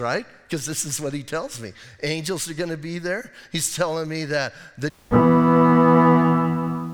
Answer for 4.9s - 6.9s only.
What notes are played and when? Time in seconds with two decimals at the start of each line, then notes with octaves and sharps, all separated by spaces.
5.12 E3 B3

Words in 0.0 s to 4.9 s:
right? Because this is what he tells me. Angels are going to be there. He's telling me that the